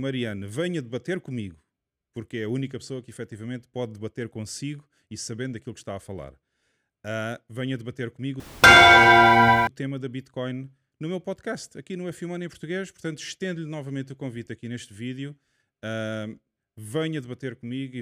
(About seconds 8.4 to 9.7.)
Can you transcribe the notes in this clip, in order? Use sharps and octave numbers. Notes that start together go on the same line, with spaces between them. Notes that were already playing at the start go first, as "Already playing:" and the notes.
A#2 F5 G5 B5 G6 C#7